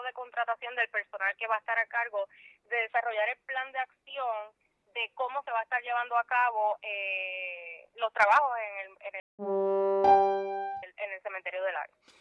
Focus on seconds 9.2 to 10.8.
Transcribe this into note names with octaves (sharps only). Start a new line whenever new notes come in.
G3
G5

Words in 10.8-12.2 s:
el, en el cementerio del área.